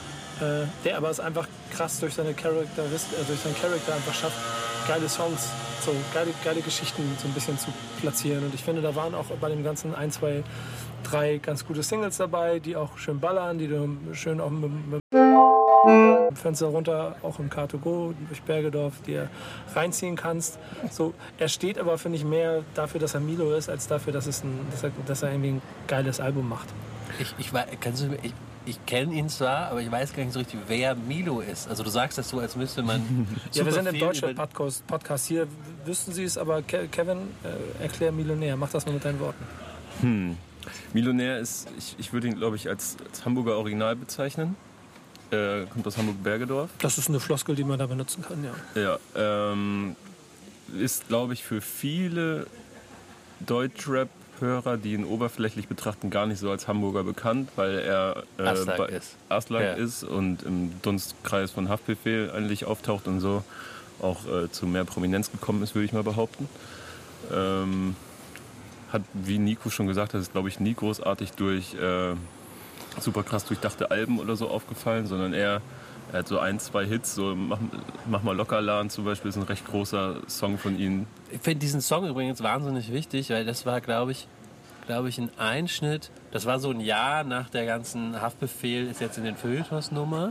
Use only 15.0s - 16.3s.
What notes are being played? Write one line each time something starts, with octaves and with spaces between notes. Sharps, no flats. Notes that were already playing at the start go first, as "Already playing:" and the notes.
C4 A4
E5 G5 C6
A4
E5 G5 C6
A3 E4
B4 F5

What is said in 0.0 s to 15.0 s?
Äh, der aber es einfach krass durch seine Charakterist äh, durch seinen Charakter einfach schafft, geile Songs, so geile, geile Geschichten so ein bisschen zu platzieren. Und ich finde, da waren auch bei dem Ganzen ein, zwei, drei ganz gute Singles dabei, die auch schön ballern, die du schön auch mit, mit